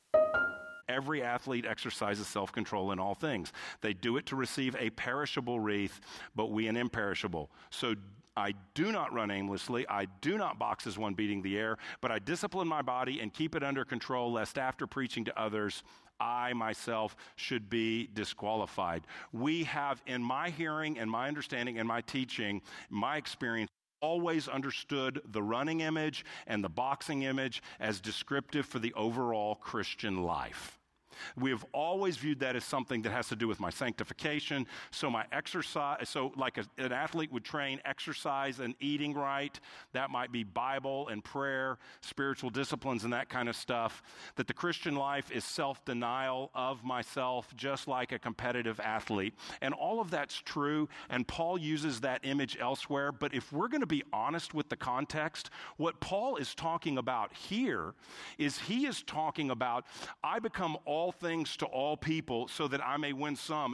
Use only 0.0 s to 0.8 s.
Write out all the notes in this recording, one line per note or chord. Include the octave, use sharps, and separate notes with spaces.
D#5
F6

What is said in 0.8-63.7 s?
Every athlete exercises self-control in all things. They do it to receive a perishable wreath, but we an imperishable. So I do not run aimlessly. I do not box as one beating the air, but I discipline my body and keep it under control, lest after preaching to others, I myself should be disqualified. We have, in my hearing and my understanding and my teaching, my experience, always understood the running image and the boxing image as descriptive for the overall Christian life. We have always viewed that as something that has to do with my sanctification. So, my exercise, so like a, an athlete would train exercise and eating right, that might be Bible and prayer, spiritual disciplines, and that kind of stuff. That the Christian life is self denial of myself, just like a competitive athlete. And all of that's true, and Paul uses that image elsewhere. But if we're going to be honest with the context, what Paul is talking about here is he is talking about, I become all things to all people so that I may win some.